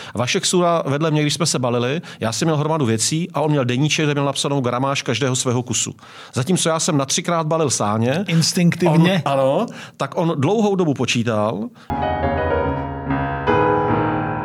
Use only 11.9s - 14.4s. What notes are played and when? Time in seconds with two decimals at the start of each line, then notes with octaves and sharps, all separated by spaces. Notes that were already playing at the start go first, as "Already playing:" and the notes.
Already playing: F1 D#2 C#3 F5 G#5
12.02 D#5 F#5
12.23 F1 D#2 C#3 C#5 F5
12.37 B4 D#5
12.50 A#4 C#5
12.64 C#2 C#3
13.06 C#2 C#3
13.47 A#1 G#2 D#3 G#4 B4
13.88 A#1 G#2 D#3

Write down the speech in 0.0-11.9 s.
Vašek Sura vedle mě, když jsme se balili, já jsem měl hromadu věcí a on měl deníček, kde měl napsanou gramáž každého svého kusu. Zatímco já jsem na třikrát balil sáně. Instinktivně. On, ano, tak on dlouhou dobu počítal,